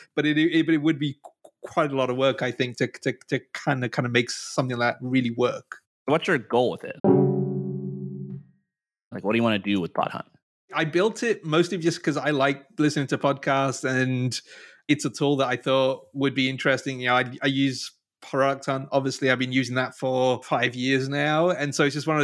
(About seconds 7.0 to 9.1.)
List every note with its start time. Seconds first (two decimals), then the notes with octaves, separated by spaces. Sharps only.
7.04 C#3 F#3 G3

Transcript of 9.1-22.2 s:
Like what do you want to do with pod hunt I built it mostly just because I like listening to podcasts and it's a tool that I thought would be interesting. You know, I, I use Product Hunt. Obviously, I've been using that for five years now, and so it's just one of